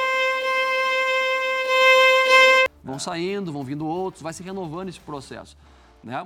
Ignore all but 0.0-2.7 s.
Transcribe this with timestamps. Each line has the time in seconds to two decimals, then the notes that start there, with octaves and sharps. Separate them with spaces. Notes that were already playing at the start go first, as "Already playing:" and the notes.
Already playing: C5
0.44 C5
1.67 C5
2.28 C5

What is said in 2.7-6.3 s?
vão saindo, vão vindo outros, vai se renovando esse processo. Né?